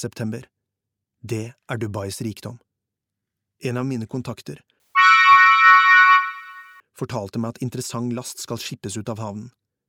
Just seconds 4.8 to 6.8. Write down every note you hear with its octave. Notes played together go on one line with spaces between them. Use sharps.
C#6 E6 F#6 A#6 D7